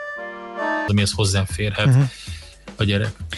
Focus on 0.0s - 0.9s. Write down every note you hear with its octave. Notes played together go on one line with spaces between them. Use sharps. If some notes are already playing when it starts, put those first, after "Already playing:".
Already playing: D5
G3 A#3 F4
A3 D#4 D5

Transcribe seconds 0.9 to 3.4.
amihez hozzáférhet. Uh-huh a gyerek.